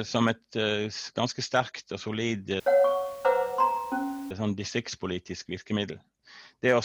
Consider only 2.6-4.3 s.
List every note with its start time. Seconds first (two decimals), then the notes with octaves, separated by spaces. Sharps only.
2.66 C#5 F5 F#5
2.84 C#6
3.25 B4 C5 E5 F#5 A#5 D6
3.58 A#5 C6
3.92 C#4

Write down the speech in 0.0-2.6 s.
som et eh, ganske sterkt og solid